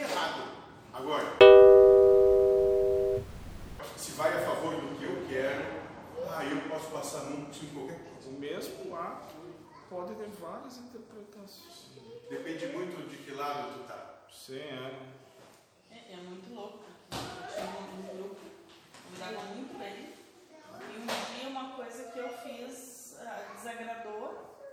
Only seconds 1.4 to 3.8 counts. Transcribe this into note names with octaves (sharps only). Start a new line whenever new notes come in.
G4 B4 D#5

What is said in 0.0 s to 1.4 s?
errado. Agora,